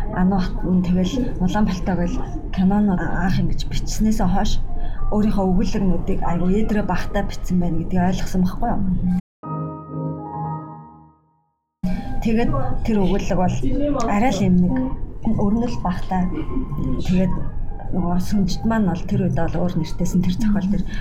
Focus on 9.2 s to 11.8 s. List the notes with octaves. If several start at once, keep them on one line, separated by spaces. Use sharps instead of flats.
F2 D#3 G#3 D#4 A#5 D#6
F2 D#3 G#3 D#4
G#5
A#5
D#2 D#3 A#3 D#4 G#5 C6
A#5 D#6